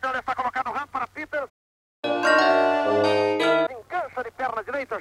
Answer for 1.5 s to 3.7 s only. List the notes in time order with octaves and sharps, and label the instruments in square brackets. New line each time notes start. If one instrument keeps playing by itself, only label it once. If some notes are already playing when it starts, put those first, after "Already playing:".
[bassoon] A#2 [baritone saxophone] D4 [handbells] D5
[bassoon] D#4 [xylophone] D#5 F6 G6 [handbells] C6 C#6 A#6
[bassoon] F#2 [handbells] E5 F#5
[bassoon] G#2
[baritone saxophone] D#4 [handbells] A5
[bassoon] D#3 [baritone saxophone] E4 [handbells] A#4 E5 F6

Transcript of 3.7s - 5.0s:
Engancha de perna direita.